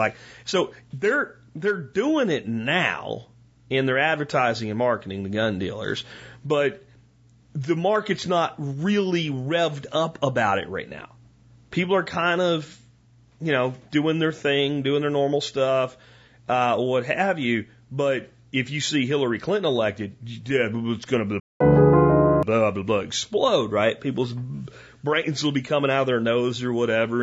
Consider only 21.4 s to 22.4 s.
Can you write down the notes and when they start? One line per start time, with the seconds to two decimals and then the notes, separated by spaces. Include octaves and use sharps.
21.60 D2 D3 F3 B4
21.76 G#4
21.93 F4
22.09 D#4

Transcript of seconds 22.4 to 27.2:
blah, blah, blah, explode, right? People's brains will be coming out of their nose or whatever.